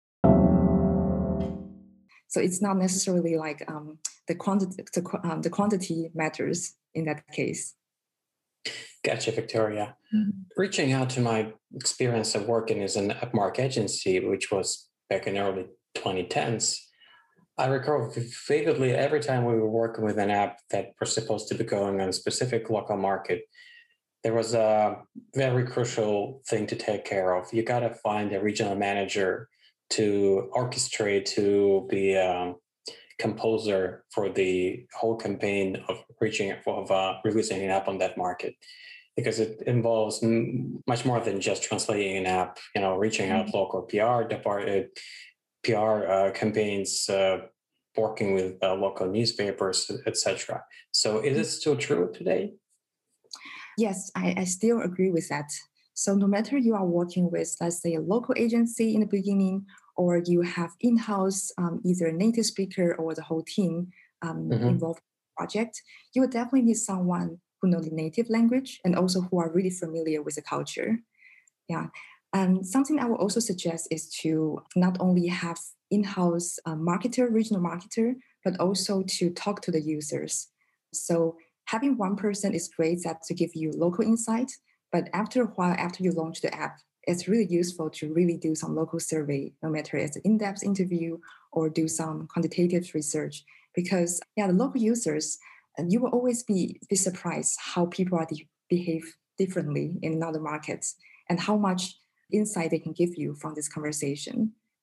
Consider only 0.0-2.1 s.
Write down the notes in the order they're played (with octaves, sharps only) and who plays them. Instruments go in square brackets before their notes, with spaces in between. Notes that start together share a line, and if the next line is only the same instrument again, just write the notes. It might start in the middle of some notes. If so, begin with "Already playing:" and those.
[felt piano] D#1 B1 F2 C3 E5